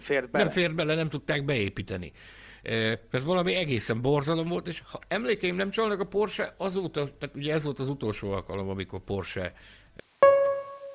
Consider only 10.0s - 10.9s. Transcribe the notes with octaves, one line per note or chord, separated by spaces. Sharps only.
C#5